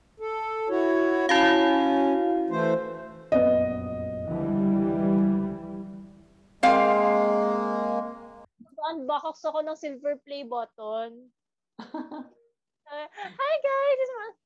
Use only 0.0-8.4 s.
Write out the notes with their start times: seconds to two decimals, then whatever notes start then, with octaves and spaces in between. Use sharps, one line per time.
0.20 A4
0.69 E4 F#4 C#5
1.29 C#4 E4 F#4 F5
2.50 E3 A3 C5
3.32 F1 A#1 F#2 B3 D#5
4.29 C#2 D3 E3 F3 G3
6.63 G#3 A#3 C4 F5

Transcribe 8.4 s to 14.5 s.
Unbox ako ng silver play button. uh, Hi guys!